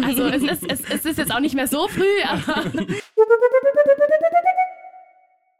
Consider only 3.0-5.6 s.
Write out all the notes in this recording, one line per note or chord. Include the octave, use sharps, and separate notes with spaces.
A4
A#4
B4
C5
C#5
D5
C#5
D5
D#5
E5
F5
F#5
F#5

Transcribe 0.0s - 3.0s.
Also es ist, es, es ist jetzt auch nicht mehr so früh, aber